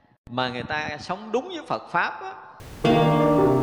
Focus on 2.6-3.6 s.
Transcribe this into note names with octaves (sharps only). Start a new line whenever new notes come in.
D#3 A#3
D4
D4
C3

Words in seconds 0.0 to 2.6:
mà người ta sống đúng với Phật pháp á,